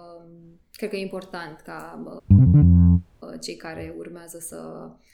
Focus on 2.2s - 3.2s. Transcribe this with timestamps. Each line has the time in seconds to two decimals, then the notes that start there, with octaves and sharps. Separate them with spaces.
2.30 G2
2.38 C3
2.46 F2
2.54 D3
2.62 F2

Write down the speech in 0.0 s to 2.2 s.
Cred că e important ca